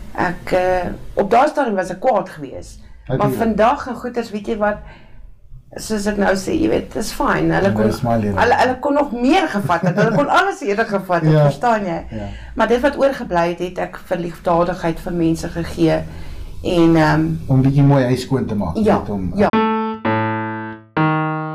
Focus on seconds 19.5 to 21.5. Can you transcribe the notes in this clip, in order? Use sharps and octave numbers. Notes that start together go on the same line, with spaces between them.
A3
A2
D#3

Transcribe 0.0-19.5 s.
Ek uh, op daai stadium was ek kwaad geweest. Wat Maar vandag en goeders, weet jy wat, soos ek nou sê, jy weet, dis fyn. Hulle Ja, kon hulle hulle kon nog meer gevat het. Hulle kon alles eerder gevat het, Ja. verstaan jy? Ja. Maar dit wat oorgebly het, het ek vir liefdadigheid vir mense gegee. En um, Om 'n bietjie mooi huis skoon te maak. ja, weet om, ja.